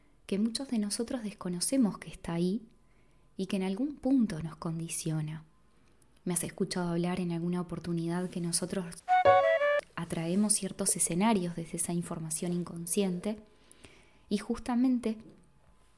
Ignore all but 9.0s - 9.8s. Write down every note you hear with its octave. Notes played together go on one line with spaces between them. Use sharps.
F#5
C#5 F#5
E5
D5